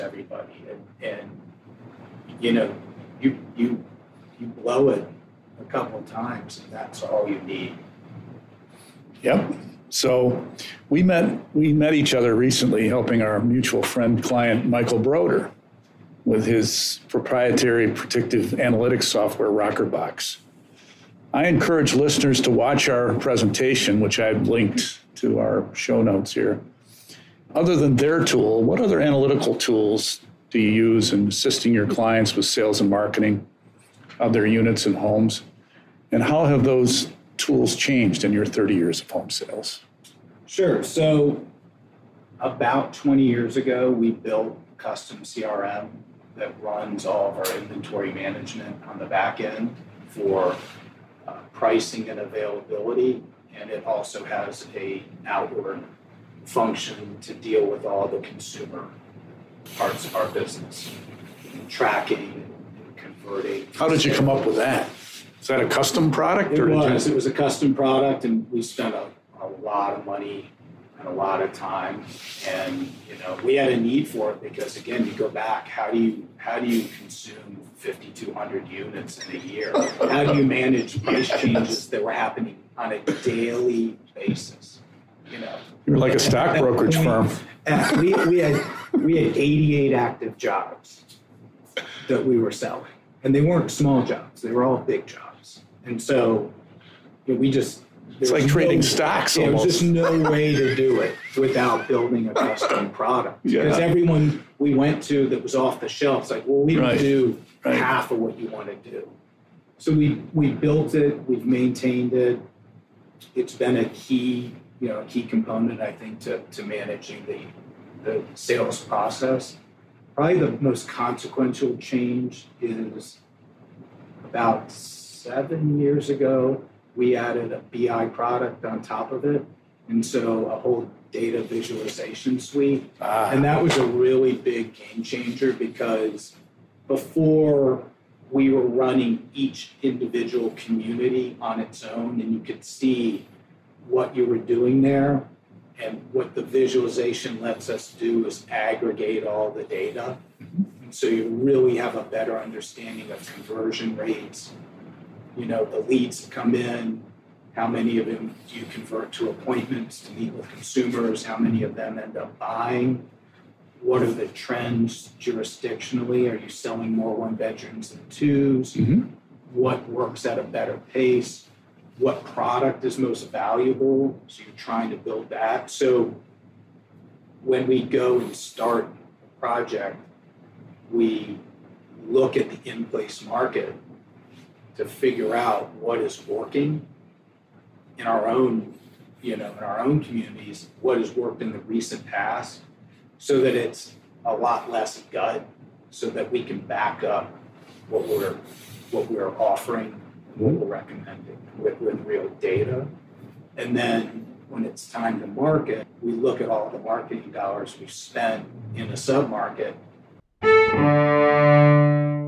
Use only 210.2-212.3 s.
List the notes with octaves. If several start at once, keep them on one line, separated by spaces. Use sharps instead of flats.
A4
D3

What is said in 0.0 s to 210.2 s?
everybody, and, and you know, you you you blow it a couple of times, and that's all you need. Yep. So we met we met each other recently, helping our mutual friend client Michael Broder with his proprietary predictive analytics software Rockerbox. I encourage listeners to watch our presentation, which I've linked to our show notes here. Other than their tool, what other analytical tools do you use in assisting your clients with sales and marketing of their units and homes? And how have those tools changed in your 30 years of home sales? Sure. So, about 20 years ago, we built custom CRM that runs all of our inventory management on the back end for uh, pricing and availability, and it also has a outward function to deal with all the consumer parts of our business, tracking and converting. How did you come up with that? Is that a custom product? It or did you- was. It was a custom product, and we spent a, a lot of money and a lot of time. And you know, we had a need for it because, again, you go back. How do you how do you consume 5,200 units in a year? How do you manage price changes that were happening on a daily basis? You know, you're like a stock brokerage firm. we, we had we had 88 active jobs that we were selling, and they weren't small jobs; they were all big jobs. And so you know, we just It's like trading no- stocks There was almost. just no way to do it without building a custom product. Because Yeah. everyone we went to that was off the shelf, it's like, well, we don't Right. do Right. half of what you want to do. So we we built it, we've maintained it. It's been a key, you know, a key component, I think, to, to managing the the sales process. Probably the most consequential change is about seven years ago, we added a BI product on top of it. and so a whole data visualization suite. Ah. And that was a really big game changer because before we were running each individual community on its own, and you could see what you were doing there. And what the visualization lets us do is aggregate all the data. And so you really have a better understanding of conversion rates, you know, the leads that come in, how many of them do you convert to appointments to meet with consumers, how many of them end up buying, what are the trends jurisdictionally? Are you selling more one bedrooms than 2s Mhm. What works at a better pace? What product is most valuable? So you're trying to build that. So when we go and start a project, we look at the in place market to figure out what is working in our own, you know, in our own communities, what has worked in the recent past, so that it's a lot less gut, so that we can back up what we're what we're offering, what we're recommending with, with real data. And then when it's time to market, we look at all the marketing dollars we've spent in a submarket